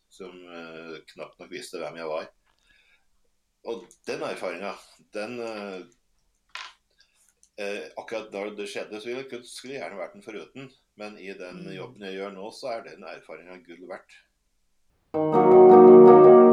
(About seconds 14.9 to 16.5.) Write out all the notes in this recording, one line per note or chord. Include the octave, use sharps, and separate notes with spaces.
D#3
F#3 A#3 D#4
D#3
F#3 A#3 D#4
D#3
F#3 A#3 D#4
D#3